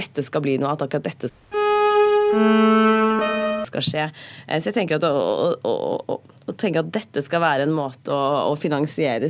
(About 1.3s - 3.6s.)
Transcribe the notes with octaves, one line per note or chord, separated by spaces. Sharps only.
G#4
A3
D#5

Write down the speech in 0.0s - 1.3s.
dette skal bli noe, at akkurat dette